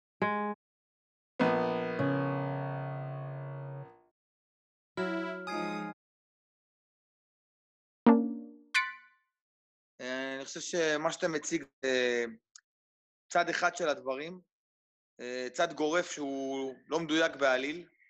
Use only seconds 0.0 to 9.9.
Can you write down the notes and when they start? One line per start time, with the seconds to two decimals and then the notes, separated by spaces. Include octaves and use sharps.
0.22 G#3
1.40 A#1 B3
1.99 C#3
4.97 F#3 E4 F6
5.47 F3 G#3 D#4 G#5 D#6 G#6 C7
8.07 A#3 C#4 D4
8.74 C6 F#6 A6 B6 C#7 D7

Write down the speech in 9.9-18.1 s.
אני חושב שמה שאתה מציג צד אחד של הדברים, צד גורף שהוא לא מדויק בעליל,